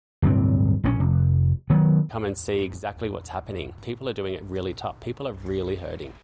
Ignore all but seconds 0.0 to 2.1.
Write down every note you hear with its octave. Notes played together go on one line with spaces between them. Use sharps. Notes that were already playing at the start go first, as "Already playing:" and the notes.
D1 G2 C3 C4
A#1 G#3 C#4
F1
D#3 F#3 B3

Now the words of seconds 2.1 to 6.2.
come and see exactly what's happening. People are doing it really tough. People are really hurting.